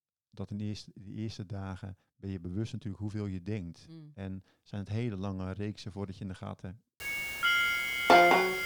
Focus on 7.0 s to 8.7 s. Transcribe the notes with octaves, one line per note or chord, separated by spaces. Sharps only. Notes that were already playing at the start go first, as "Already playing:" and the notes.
Already playing: G#6 C#7 F7
F6 C7 F#7
F3 F6 C7 F#7
F#3